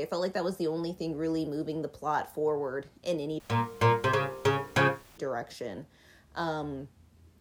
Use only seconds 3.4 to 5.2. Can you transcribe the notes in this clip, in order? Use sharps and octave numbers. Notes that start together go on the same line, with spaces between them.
A#2
A#2
C3
C#3
C#3
C#3 F3